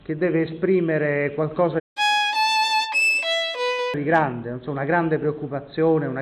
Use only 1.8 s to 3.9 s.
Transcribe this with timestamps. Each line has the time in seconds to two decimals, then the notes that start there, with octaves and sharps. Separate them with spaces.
1.98 G#5
2.35 A5
2.95 E7
3.25 E5
3.57 B4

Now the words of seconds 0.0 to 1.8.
che deve esprimere qualcosa